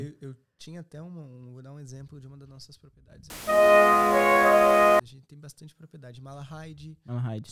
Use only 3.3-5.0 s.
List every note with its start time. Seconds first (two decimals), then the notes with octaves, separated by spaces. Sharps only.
3.46 G#3 B3 F4 D#5
4.10 C#5
4.42 D#5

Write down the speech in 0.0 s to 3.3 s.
Eu, eu tinha até uma, um, vou dar um exemplo de uma das nossas propriedades.